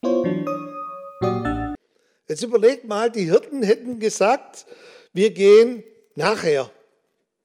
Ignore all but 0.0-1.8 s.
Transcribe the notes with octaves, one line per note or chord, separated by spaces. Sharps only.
B3 E4 F4 C5 C#5
E3 F#3 D4
C#5 D#6
A#2 F#3 F#4 G4 D5 D#6
A1 D4 F#5 E6 A6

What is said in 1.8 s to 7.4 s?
Jetzt überlegt mal, die Hirten hätten gesagt, wir gehen nachher.